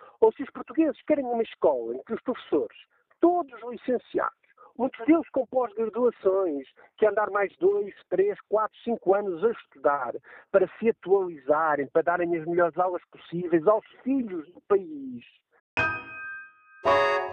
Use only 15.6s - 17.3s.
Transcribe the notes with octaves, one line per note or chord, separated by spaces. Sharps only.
D#6 G6 D#7
F#4 G#4 C#5 E5 A#5 B5 C#6